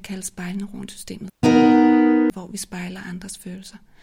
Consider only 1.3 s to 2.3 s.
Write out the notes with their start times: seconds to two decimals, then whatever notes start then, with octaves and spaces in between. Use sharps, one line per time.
1.43 B3 D#4 A#4 F#5